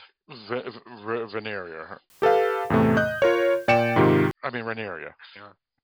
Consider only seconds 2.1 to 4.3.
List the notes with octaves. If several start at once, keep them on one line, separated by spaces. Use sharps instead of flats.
G4 A4 B4 F5
E2 A2 C3 A3
D#5 F#6 G6
F4 A#4 C#5
A#2 D5 G5 C#7 E7
G#2 C3 D#3 F4 G4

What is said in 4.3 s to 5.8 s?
I mean, veneria. Yeah.